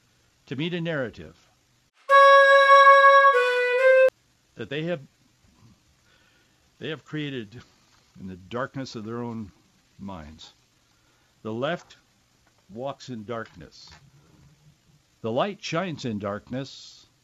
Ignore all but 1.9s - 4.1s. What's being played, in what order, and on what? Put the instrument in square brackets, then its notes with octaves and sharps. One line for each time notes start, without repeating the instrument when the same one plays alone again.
[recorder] C#5 [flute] C#6
[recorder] B4
C5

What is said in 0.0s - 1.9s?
to meet a narrative